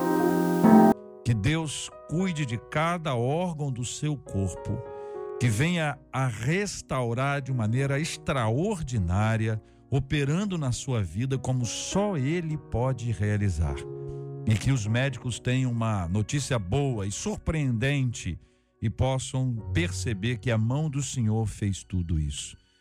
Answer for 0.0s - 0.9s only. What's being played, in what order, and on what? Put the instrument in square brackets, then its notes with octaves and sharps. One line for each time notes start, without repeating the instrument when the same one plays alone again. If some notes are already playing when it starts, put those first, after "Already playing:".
Already playing: [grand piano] F3 C4 D#4 G4
F3
[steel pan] A3 [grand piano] C4 D#4 G4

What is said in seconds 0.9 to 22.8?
Que Deus cuide de cada órgão do seu corpo, que venha a restaurar de maneira extraordinária, operando na sua vida como só Ele pode realizar. E que os médicos tenham uma notícia boa e surpreendente e possam perceber que a mão do Senhor fez tudo isso.